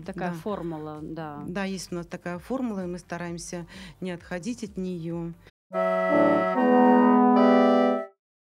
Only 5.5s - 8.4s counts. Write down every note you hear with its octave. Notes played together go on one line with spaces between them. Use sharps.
F#3 E5
A1 A2 D4
E2 G#3 A3 B3 A#5
G4 D5 E5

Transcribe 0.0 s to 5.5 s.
Такая да. формула, да. Да, есть у нас такая формула, и мы стараемся не отходить от нее.